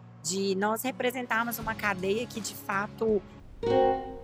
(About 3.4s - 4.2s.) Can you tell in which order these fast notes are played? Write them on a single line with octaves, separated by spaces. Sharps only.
A#4 F#4 C4